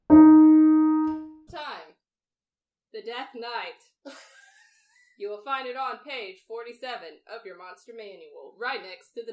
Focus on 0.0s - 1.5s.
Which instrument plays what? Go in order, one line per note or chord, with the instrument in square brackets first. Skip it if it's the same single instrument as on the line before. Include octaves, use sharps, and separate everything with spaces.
[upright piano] D#4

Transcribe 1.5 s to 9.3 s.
this time. The Death Knight. you will find it on page forty-seven of your monster manual, right next to the